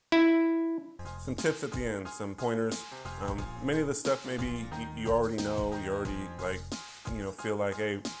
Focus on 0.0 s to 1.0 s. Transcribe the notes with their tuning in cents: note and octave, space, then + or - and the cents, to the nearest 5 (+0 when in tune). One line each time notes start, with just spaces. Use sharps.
E4 +0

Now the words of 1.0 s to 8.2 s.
some tips at the end, some pointers. Um, many of the stuff maybe you, already know, you already like, you know, feel like, hey,